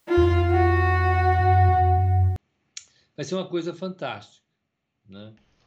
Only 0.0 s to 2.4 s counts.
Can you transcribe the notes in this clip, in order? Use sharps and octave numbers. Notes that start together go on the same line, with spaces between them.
F4
E2
F2
F#4
F#2
F2
F#2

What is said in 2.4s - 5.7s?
Vai ser uma coisa fantástica. Né?